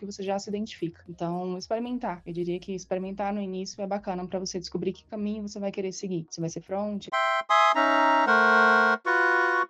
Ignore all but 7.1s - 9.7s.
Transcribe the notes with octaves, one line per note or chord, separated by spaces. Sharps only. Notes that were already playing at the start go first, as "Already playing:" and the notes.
E5 G5 C6
E5 G#5 C6 D#6
C#4 D#4 E5 A#5
A3 A#4 C5 F#5
F4 F#4 B4 C#6